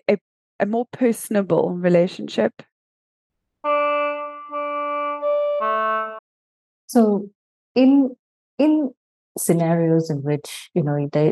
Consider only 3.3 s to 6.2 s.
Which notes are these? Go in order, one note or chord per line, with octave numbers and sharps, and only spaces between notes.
D4
D4
D5
A3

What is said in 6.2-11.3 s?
So in in scenarios in which you know there